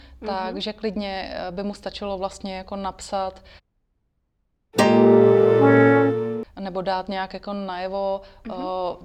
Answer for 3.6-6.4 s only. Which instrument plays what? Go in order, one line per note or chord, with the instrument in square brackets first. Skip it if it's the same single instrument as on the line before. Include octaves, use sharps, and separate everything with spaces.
[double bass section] A#2 [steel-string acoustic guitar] G#3 G4 A#5 [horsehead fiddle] A4
[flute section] C#4